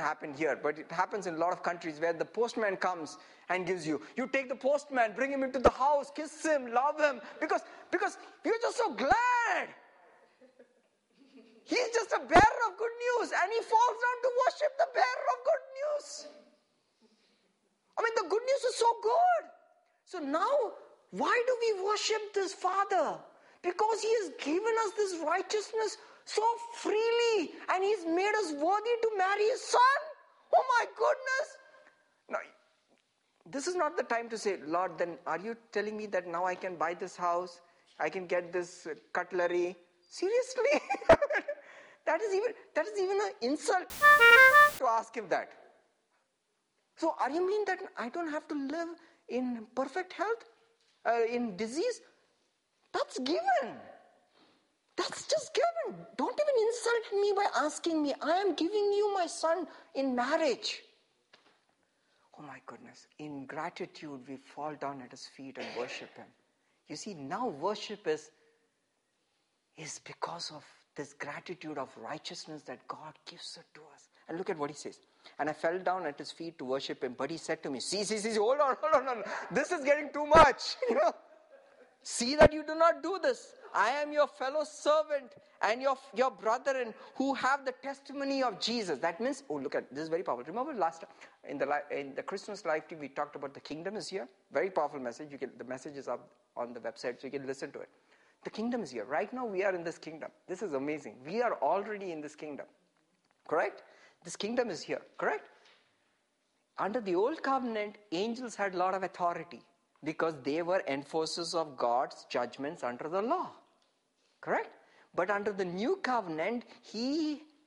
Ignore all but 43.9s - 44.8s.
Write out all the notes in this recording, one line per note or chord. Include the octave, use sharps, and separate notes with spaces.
D5
A#4
A#4
C5
D5